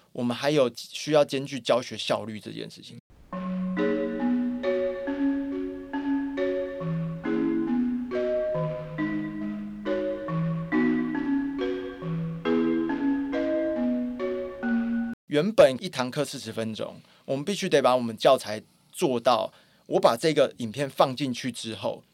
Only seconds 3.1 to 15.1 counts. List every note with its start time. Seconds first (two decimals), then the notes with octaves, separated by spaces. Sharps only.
3.33 F#3
3.77 A#3 D#4 G#4 C#5
4.20 B3
4.63 F#4 C#5
5.07 C#4
5.50 F#4 C#5
5.93 C#4
6.37 F#4 C#5
6.80 E3
7.24 A#3 C#4 E4 G#4
7.67 B3
8.11 F#4 B4 D#5
8.55 D#3
8.98 G#3 D#4
9.41 G#3
9.85 D#4 F#4 A#4 C#5
10.28 E3
10.72 B3 D#4 F#4
11.15 C#4
11.59 F#4 B4
12.02 E3
12.45 B3 E4 G#4 B4
12.89 C#4
13.33 E4 B4 D#5
13.76 B3
14.20 F#4 C#5
14.63 A#3